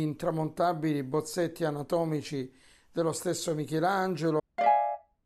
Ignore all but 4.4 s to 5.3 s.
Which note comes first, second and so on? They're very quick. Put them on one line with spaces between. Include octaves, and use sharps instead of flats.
F5 D5 E5 G#5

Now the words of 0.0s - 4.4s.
intramontabili bozzetti anatomici dello stesso Michelangelo